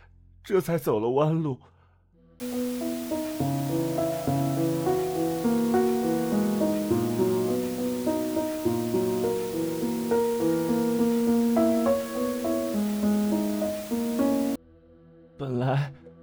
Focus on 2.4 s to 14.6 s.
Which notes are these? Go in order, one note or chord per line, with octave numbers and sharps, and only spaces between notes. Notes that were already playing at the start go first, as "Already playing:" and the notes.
Already playing: B3
B3
E4
D#4
C#3
E3
E4
C#3
E3
F#4
E3
A#3
F#4
E3
G#3
D#4
A#2
F#3
B3
B3
D#4
D#4
A#2
F#3
A#4
E3
A#3
A#4
E3
A#3
A#3
A#3
E4
C#5
B3
E4
G#3
G#3
D#4
D#5
A#3
C#4